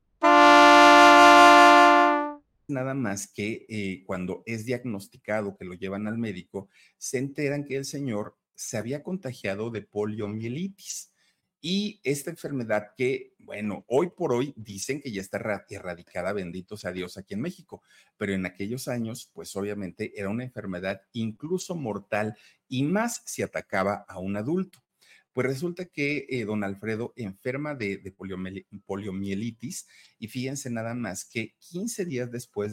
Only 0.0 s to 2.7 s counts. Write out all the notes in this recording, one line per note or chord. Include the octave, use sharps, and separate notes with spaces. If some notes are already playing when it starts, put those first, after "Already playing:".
D4 F4